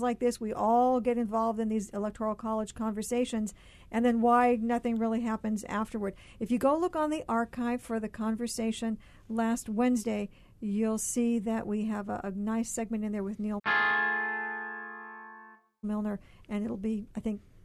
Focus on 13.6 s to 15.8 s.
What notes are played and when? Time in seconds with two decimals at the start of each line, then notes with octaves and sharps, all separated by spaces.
13.66 A3 F4 G#4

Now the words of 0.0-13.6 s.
like this, we all get involved in these electoral college conversations, and then why nothing really happens afterward. If you go look on the archive for the conversation last Wednesday, you'll see that we have a, a nice segment in there with Neal